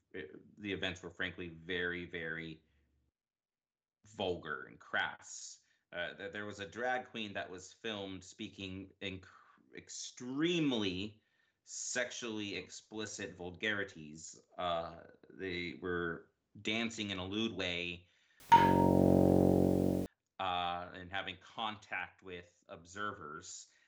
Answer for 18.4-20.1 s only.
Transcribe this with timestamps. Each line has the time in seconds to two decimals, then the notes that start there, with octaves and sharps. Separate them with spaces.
18.52 F#1 A#5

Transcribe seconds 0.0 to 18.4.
it, the events were frankly very, very vulgar and crass. Uh, there was a drag queen that was filmed speaking inc- extremely sexually explicit vulgarities. Uh, they were dancing in a lewd way